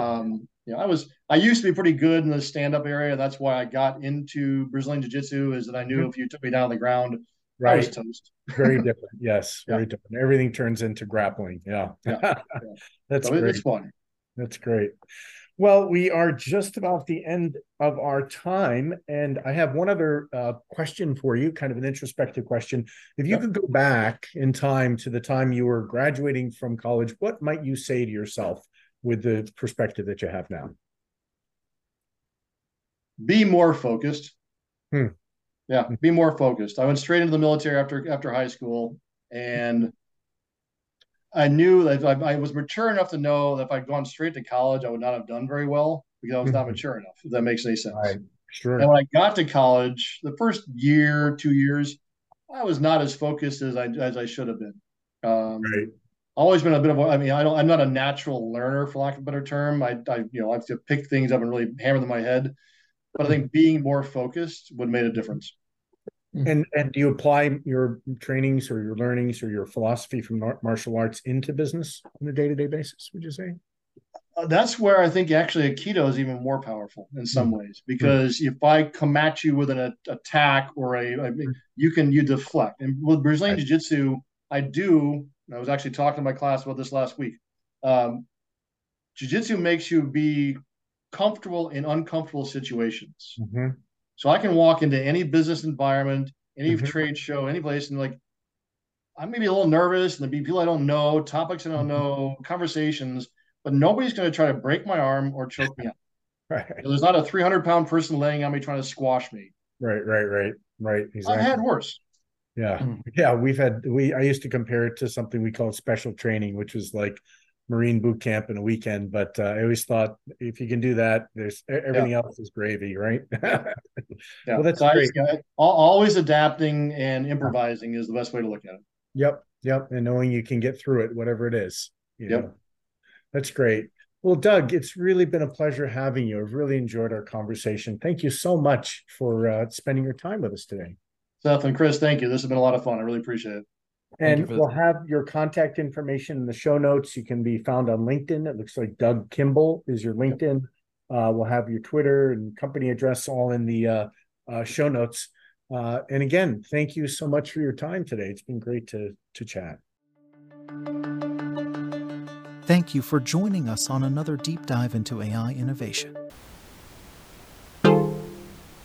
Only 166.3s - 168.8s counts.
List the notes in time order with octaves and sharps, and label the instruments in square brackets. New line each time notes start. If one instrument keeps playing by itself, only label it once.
[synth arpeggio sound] D#3 G3 F4 G#4 A4 C5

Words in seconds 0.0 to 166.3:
Um, yeah, I was. I used to be pretty good in the stand-up area. That's why I got into Brazilian Jiu-Jitsu. Is that I knew mm-hmm. if you took me down on the ground, right toast very different yes yeah. very different everything turns into grappling yeah, yeah. yeah. that's so great. it's fun that's great well we are just about the end of our time and i have one other uh, question for you kind of an introspective question. If you could go back in time to the time you were graduating from college what might you say to yourself with the perspective that you have now? Be more focused. Hmm. Yeah, be more focused. I went straight into the military after after high school, and I knew that I, I, was mature enough to know that if I'd gone straight to college, I would not have done very well because I was not mm-hmm. mature enough. If that makes any sense. Right. Sure. And when I got to college, the first year, two years, I was not as focused as I as I should have been. Um, right. Always been a bit of. A, I mean, I don't. I'm not a natural learner, for lack of a better term. I, I you know, I have to pick things up and really hammer them in my head. But I think being more focused would made a difference. Mm-hmm. And and do you apply your trainings or your learnings or your philosophy from martial arts into business on a day to day basis? Would you say? uh, that's where I think actually Aikido is even more powerful in some mm-hmm. ways because mm-hmm. if I come at you with an a, attack or a, a mm-hmm. you can you deflect. And with Brazilian right. Jiu Jitsu, I do. I was actually talking to my class about this last week. Um, Jiu Jitsu makes you be comfortable in uncomfortable situations. Mm-hmm. So I can walk into any business environment, any mm-hmm. trade show, any place, and like I'm maybe a little nervous, and there'll be people I don't know, topics I don't mm-hmm. know, conversations, but nobody's going to try to break my arm or choke me out. Right. there's not a 300 pound person laying on me trying to squash me. Right, right, right, right. Exactly. I've had worse. Yeah, mm. yeah. We've had we. I used to compare it to something we call special training, which was like Marine boot camp in a weekend. But uh, I always thought if you can do that, there's everything yeah. else is gravy, right? yeah. Well, that's so great. I, always adapting and improvising is the best way to look at it. Yep, yep, and knowing you can get through it, whatever it is. yep. Know. That's great. Well, Doug, it's really been a pleasure having you. I've really enjoyed our conversation. Thank you so much for uh, spending your time with us today. Seth and Chris, thank you. This has been a lot of fun. I really appreciate it. And we'll have your contact information in the show notes. You can be found on LinkedIn. It looks like Doug Kimball is your LinkedIn. Uh, we'll have your Twitter and company address all in the uh, uh, show notes. Uh, and again, thank you so much for your time today. It's been great to to chat. Thank you for joining us on another deep dive into AI innovation.